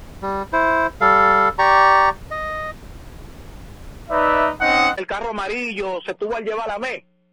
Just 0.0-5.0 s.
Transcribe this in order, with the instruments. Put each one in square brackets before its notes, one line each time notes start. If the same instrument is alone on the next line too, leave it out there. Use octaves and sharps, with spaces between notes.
[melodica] G3
E4 C5
G3 A4 F5
G4 D5 A#5 C#6
D#5
[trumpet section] D#4 B4 D5 E5
C4 C#4 D#4 D#5 F#5